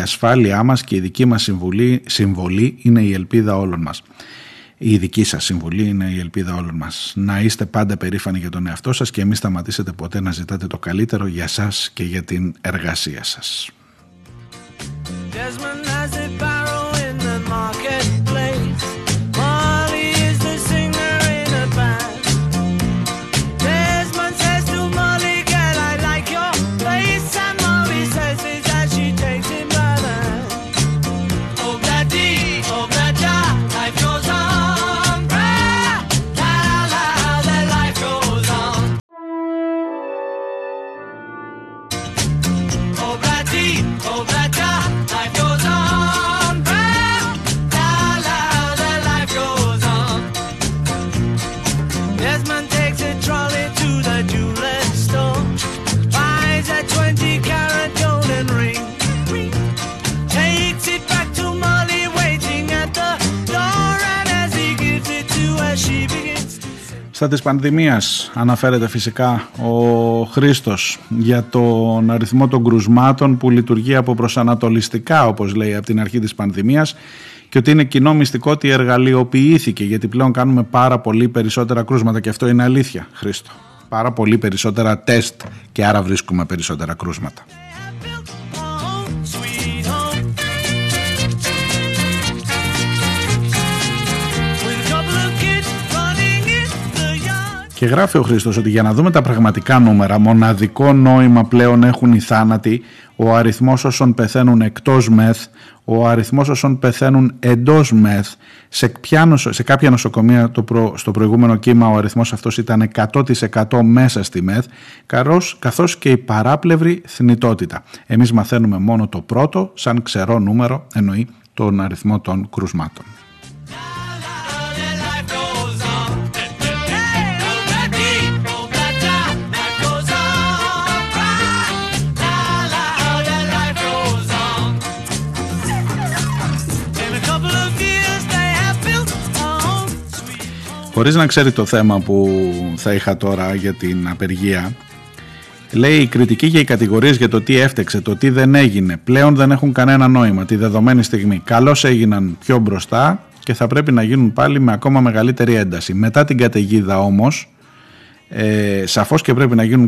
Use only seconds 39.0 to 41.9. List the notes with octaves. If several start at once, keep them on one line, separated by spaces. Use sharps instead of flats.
E4
C#4 G4 B4 D5 D#5 A5
A1 A#2 D4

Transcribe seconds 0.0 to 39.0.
ασφάλειά μας και η δική μας συμβολή, συμβολή είναι η ελπίδα όλων μας. Η δική σας συμβολή είναι η ελπίδα όλων μας. Να είστε πάντα περήφανοι για τον εαυτό σας και μην σταματήσετε ποτέ να ζητάτε το καλύτερο για σας και για την εργασία σας.